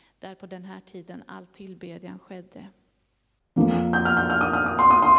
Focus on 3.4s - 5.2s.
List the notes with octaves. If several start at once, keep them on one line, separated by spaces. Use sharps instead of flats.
F2 F3 A#3
G6
F6
G6
F6
D#6
F6
D#6
C6
D#6
C6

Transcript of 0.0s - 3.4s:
där på den här tiden all tillbedjan skedde.